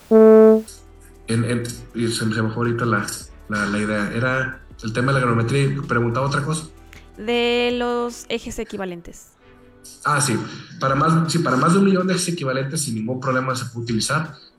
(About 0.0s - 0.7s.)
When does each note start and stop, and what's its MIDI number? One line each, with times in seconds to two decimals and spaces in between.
0.12 0.54 57